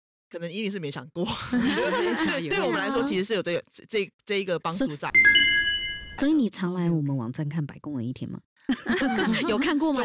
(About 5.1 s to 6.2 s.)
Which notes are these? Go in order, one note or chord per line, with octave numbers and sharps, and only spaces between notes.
C7
G#6
F#7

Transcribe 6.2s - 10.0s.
所以你常来我们网站看白宫的一天吗？有看过吗？